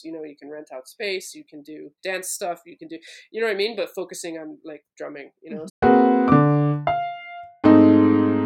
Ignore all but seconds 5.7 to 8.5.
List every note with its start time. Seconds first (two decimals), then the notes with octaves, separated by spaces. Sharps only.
5.82 A#3 C4 F#4 G#4 B4
6.28 D3 D6
6.87 F5
7.64 G#2 G#3 A3 C4 D#4